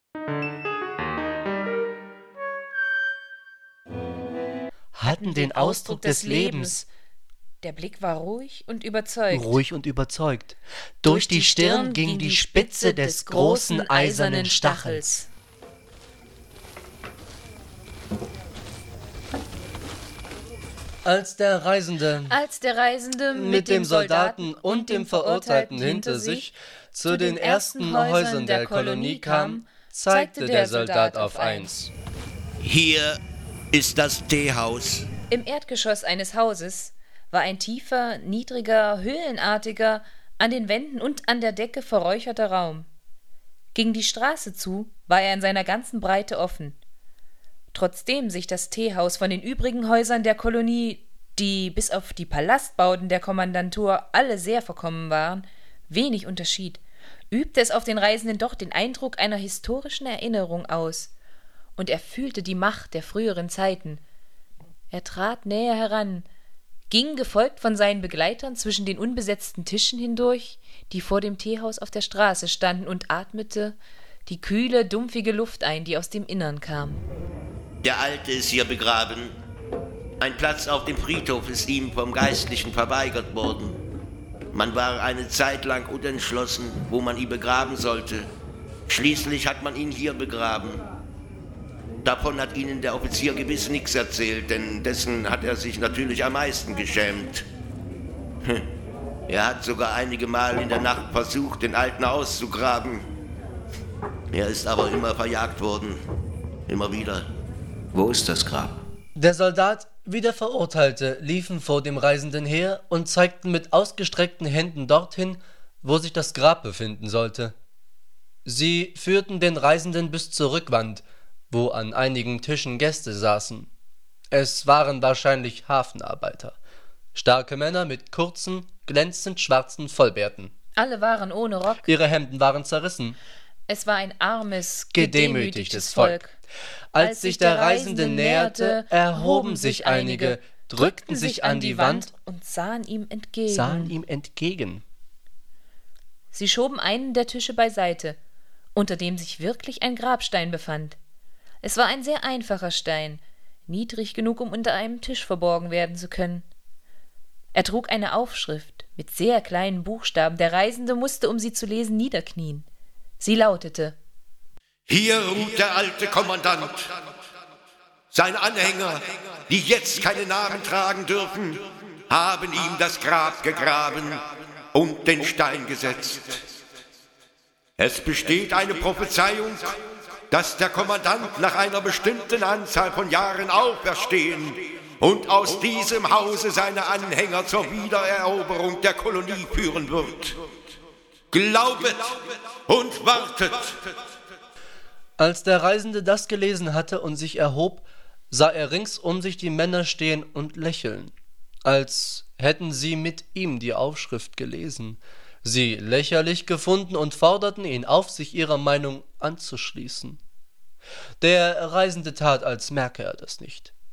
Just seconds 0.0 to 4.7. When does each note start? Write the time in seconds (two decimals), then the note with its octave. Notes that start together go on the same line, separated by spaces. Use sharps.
0.15 D#4
0.28 D3
0.42 E7
0.65 G#4
0.82 F#4
0.98 D#2
1.18 D#4
1.46 G3
1.66 A#4
2.37 C#5
2.74 G6
3.87 F2 G#2 B3
4.28 E3 B3 C4